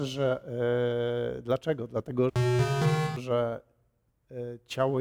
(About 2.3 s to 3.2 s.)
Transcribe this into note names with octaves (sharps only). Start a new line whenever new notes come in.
B2
C#3
D#3